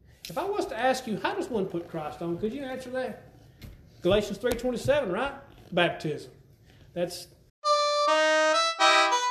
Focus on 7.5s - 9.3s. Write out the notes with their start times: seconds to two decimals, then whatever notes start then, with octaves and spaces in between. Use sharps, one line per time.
7.65 D5
8.08 D#4
8.54 E5
8.80 E4 G4 D#5
9.12 B4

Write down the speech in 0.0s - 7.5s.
if I was to ask you, how does one put Christ on? Could you answer that? Galatians 3.27, right? Baptism. That's